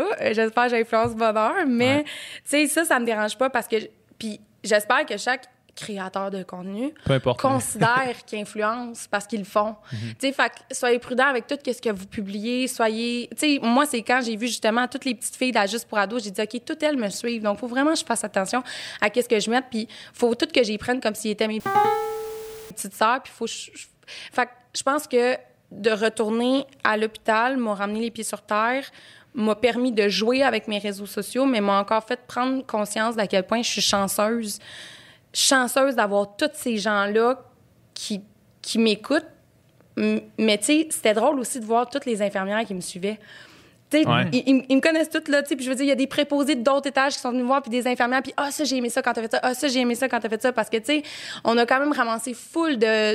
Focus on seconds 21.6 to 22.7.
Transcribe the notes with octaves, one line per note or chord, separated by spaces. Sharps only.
G4
G#4
A4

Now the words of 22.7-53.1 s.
petites sœurs, puis faut, je- je- fait que je pense que de retourner à l'hôpital m'a ramené les pieds sur terre m'a permis de jouer avec mes réseaux sociaux, mais m'a encore fait prendre conscience d'à quel point je suis chanceuse chanceuse d'avoir tous ces gens-là qui, qui m'écoutent. Mais tu sais, c'était drôle aussi de voir toutes les infirmières qui me suivaient. Tu sais, Ouais. ils, ils- ils me connaissent toutes, là, tu sais, puis je veux dire, il y a des préposés d'autres étages qui sont venus me voir, puis des infirmières, puis «Ah, ça, j'ai aimé ça quand t'as fait ça. Ah, ça, j'ai aimé ça quand t'as fait ça.» Parce que, tu sais, on a quand même ramassé full de...